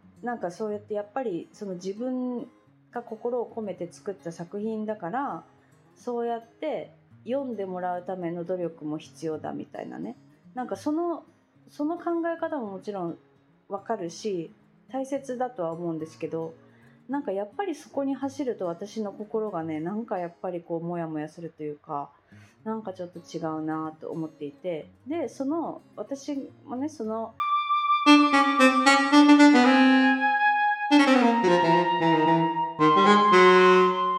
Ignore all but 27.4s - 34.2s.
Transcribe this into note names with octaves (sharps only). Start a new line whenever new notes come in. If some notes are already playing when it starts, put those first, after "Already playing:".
Already playing: D6
D4
C#4
C4
C#4
D4
D4
D4
B3
C4 G#5
D4
C#4
C4
B3
A#3 A#5
F#3
F3
E3
F3
E3
D#3
E3
D#3 C6
G3
G#3
F#3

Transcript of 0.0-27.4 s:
なんかそうやってやっぱりその自分が心を込めて作った作品だからそうやって読んでもらうための努力も必要だみたいなね。なんかそのその考え方ももちろんわかるし大切だとは思うんですけどなんかやっぱりそこに走ると私の心がねなんかやっぱりこうモヤモヤするというかなんかちょっと違うなと思っていて。でその私もねその